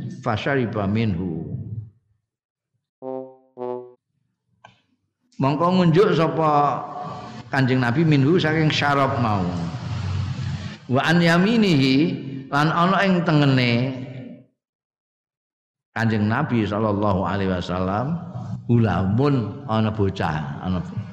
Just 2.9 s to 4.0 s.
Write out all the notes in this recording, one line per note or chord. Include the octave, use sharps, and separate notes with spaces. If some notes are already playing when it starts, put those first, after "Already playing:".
C3
B2